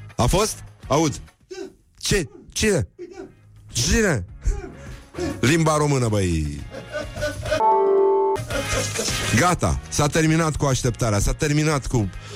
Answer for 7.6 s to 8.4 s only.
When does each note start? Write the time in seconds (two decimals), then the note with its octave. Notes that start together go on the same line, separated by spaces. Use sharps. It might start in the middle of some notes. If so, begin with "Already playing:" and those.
Already playing: G3 A3 F4 A4
7.71 G4
7.84 D4 F4
7.98 F4